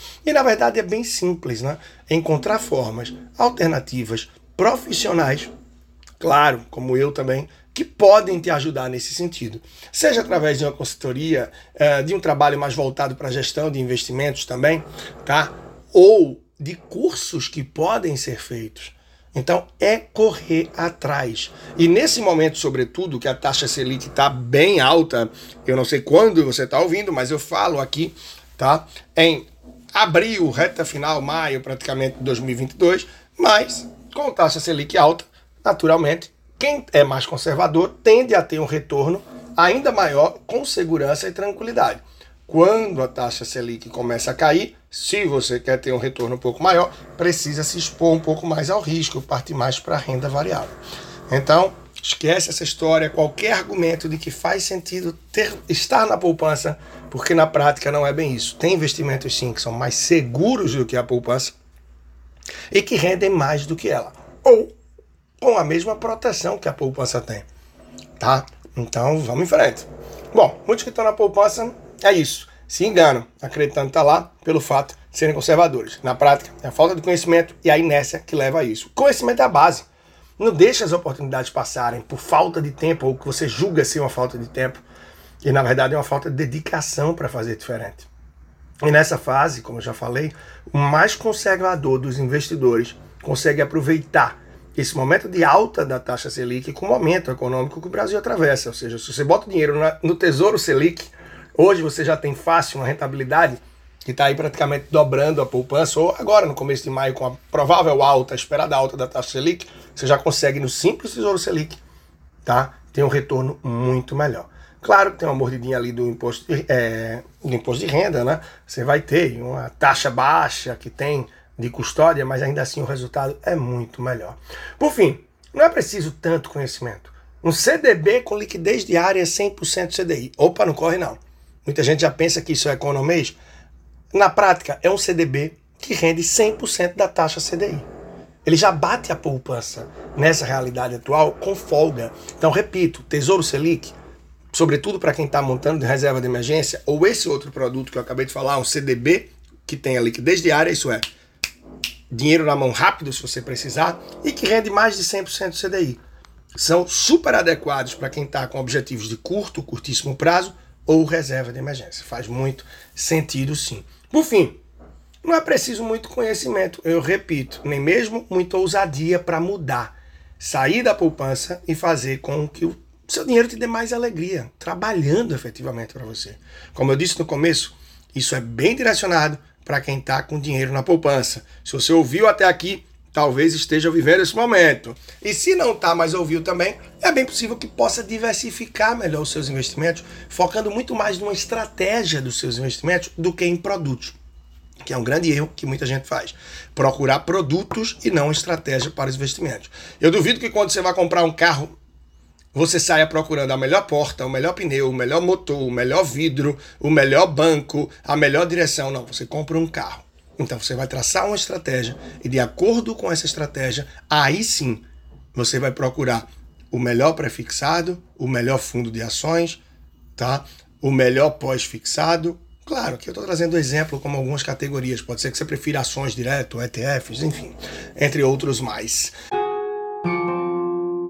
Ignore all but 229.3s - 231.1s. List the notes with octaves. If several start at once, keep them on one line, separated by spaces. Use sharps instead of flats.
F#4 G#4 G#5
F3 D6 C#7
C4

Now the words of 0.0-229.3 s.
E na verdade é bem simples, né? Encontrar formas alternativas, profissionais, claro, como eu também, que podem te ajudar nesse sentido. Seja através de uma consultoria, eh, de um trabalho mais voltado para a gestão de investimentos também, tá? Ou de cursos que podem ser feitos. Então é correr atrás. E nesse momento, sobretudo, que a taxa Selic está bem alta, eu não sei quando você está ouvindo, mas eu falo aqui, tá? Em abril, reta final, maio, praticamente 2022, mas com taxa Selic alta, naturalmente, quem é mais conservador tende a ter um retorno ainda maior com segurança e tranquilidade. Quando a taxa Selic começa a cair, se você quer ter um retorno um pouco maior, precisa se expor um pouco mais ao risco, partir mais para a renda variável. Então, esquece essa história, qualquer argumento de que faz sentido ter, estar na poupança, porque na prática não é bem isso. Tem investimentos sim que são mais seguros do que a poupança e que rendem mais do que ela, ou com a mesma proteção que a poupança tem. Tá? Então, vamos em frente. Bom, muitos que estão na poupança é isso. Se enganam, acreditando que está lá pelo fato de serem conservadores. Na prática, é a falta de conhecimento e a inércia que leva a isso. conhecimento é a base. Não deixe as oportunidades passarem por falta de tempo ou que você julga ser uma falta de tempo. E na verdade é uma falta de dedicação para fazer diferente. E nessa fase, como eu já falei, o mais conservador dos investidores consegue aproveitar esse momento de alta da taxa Selic com o momento econômico que o Brasil atravessa. Ou seja, se você bota dinheiro no Tesouro Selic, hoje você já tem fácil uma rentabilidade que está aí praticamente dobrando a poupança, ou agora no começo de maio, com a provável alta, a esperada alta da taxa Selic, você já consegue no simples Tesouro Selic, tá? Tem um retorno muito melhor. Claro que tem uma mordidinha ali do imposto de, é, do imposto de renda, né? Você vai ter uma taxa baixa que tem de custódia, mas ainda assim o resultado é muito melhor. Por fim, não é preciso tanto conhecimento. Um CDB com liquidez diária é 100% CDI. Opa, não corre não. Muita gente já pensa que isso é economês. Na prática, é um CDB que rende 100% da taxa CDI. Ele já bate a poupança nessa realidade atual com folga. Então, repito, Tesouro Selic, sobretudo para quem está montando de reserva de emergência, ou esse outro produto que eu acabei de falar, um CDB, que tem a liquidez diária, isso é, dinheiro na mão rápido se você precisar e que rende mais de 100% CDI. São super adequados para quem está com objetivos de curto, curtíssimo prazo ou reserva de emergência. Faz muito sentido sim. Por fim, não é preciso muito conhecimento, eu repito, nem mesmo muita ousadia para mudar. Sair da poupança e fazer com que o seu dinheiro te dê mais alegria, trabalhando efetivamente para você. Como eu disse no começo, isso é bem direcionado para quem está com dinheiro na poupança. Se você ouviu até aqui, talvez esteja vivendo esse momento. E se não está, mas ouviu também, é bem possível que possa diversificar melhor os seus investimentos, focando muito mais numa estratégia dos seus investimentos do que em produtos. Que é um grande erro que muita gente faz. Procurar produtos e não estratégia para os investimentos. Eu duvido que quando você vai comprar um carro você saia procurando a melhor porta, o melhor pneu, o melhor motor, o melhor vidro, o melhor banco, a melhor direção. Não, você compra um carro. Então você vai traçar uma estratégia e de acordo com essa estratégia, aí sim você vai procurar o melhor prefixado, o melhor fundo de ações, tá? O melhor pós-fixado. Claro que eu estou trazendo exemplo como algumas categorias. Pode ser que você prefira ações direto, ETFs, enfim, entre outros mais.